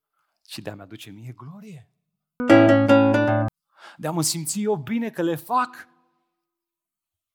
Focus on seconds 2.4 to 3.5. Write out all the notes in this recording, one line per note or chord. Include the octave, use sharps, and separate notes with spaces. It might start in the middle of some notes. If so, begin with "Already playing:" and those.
Already playing: B3
A2 C#4 E4
C#4
A2 C#4
D4
A2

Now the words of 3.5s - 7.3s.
De a mă simți eu bine că le fac.